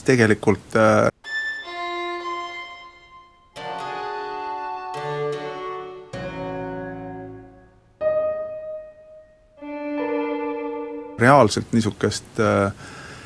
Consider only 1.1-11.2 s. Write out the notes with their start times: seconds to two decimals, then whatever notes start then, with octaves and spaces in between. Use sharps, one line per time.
1.25 A6
1.65 F4
2.22 C6
3.56 F3 D4 F#4 A#4 A5
3.78 D4 G#4
4.94 D3 D4
5.32 F#3 D4 F#4
6.13 A1 F#3 C#5
8.01 D#5
9.60 D4
9.98 A#4 B4 A5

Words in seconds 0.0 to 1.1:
tegelikult äh,